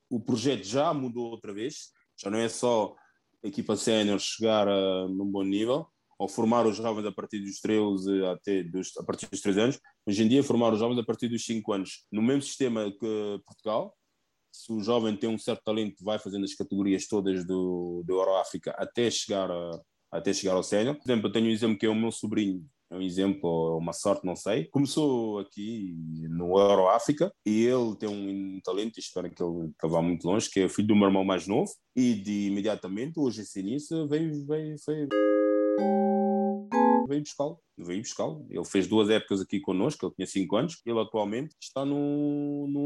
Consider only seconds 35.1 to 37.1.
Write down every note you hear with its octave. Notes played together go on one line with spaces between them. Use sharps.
D#4 G#4 C5
G#3 G4 C#5 G5
A#3 C4 G#4 B4 G#5 A5